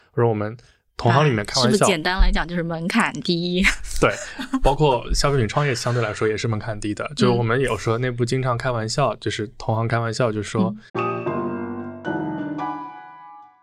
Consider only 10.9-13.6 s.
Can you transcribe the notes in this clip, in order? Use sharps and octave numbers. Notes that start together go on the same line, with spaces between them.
A#1 G4 C#6 D#6 E7
G1 A#3 C6
F1 C2 D#3 F#6
D#3 D4
F#5 G#5 B5 D6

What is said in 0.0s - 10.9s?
或者我们同行里面开玩笑，是不是简单来讲就是门槛低？对，包括消费品创业相对来说也是门槛低的。就是我们有时候内部经常开玩笑，就是同行开玩笑，就是说